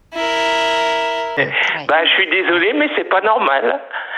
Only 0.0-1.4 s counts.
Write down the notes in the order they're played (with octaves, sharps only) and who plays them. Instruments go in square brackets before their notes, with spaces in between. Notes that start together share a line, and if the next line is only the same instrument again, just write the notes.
[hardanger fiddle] E4 A#4